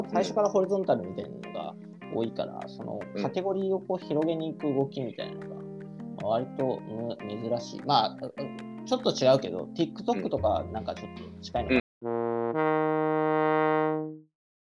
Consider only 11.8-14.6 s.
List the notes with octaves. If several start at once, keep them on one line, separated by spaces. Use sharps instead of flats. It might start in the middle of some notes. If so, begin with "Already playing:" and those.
A#2
D#3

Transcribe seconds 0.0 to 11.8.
最初からホリゾンタルみたいなのが多いから、そのうんカテゴリーをこう広げに行く動きみたいなのが、まあ割とむ珍しい。まあ、うんちょっと違うけど、TikTok とかなんかちょっと近いのかな。